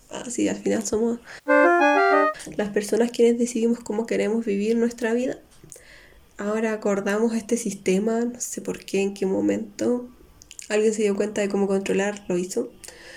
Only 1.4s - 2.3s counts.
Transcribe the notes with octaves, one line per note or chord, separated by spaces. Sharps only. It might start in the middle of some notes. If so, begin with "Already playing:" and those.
D4 C5
F4
D4 G#5
G4 F5
D4 D#5